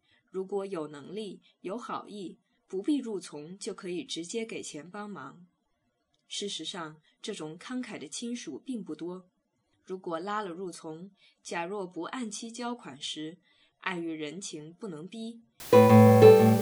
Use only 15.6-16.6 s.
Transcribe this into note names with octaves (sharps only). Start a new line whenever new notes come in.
A2 B4
A2
G3
G3 A4
A2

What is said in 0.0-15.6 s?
如果有能力、有好意。不必入从就可以直接给钱帮忙。事实上，这种慷慨的亲属并不多。如果拉了入从，假若不按期交款时，碍于人情不能逼，